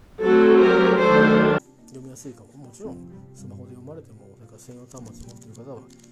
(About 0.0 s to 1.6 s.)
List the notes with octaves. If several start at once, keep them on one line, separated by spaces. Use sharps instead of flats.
F#3 A3 C4 F#4 A4
G4 A#4
D#3 F#3 A3 D4 A4 C5